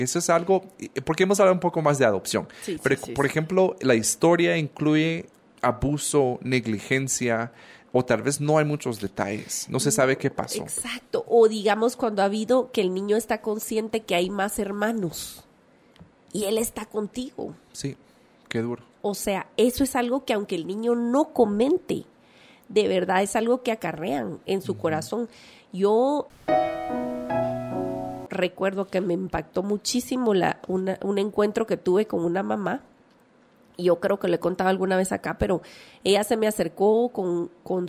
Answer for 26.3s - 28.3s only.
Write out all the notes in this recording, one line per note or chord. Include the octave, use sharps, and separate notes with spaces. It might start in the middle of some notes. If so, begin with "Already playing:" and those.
E3 D#5 F#5
B3 D#4
B2 E5 G#5
F#3 C#4 E4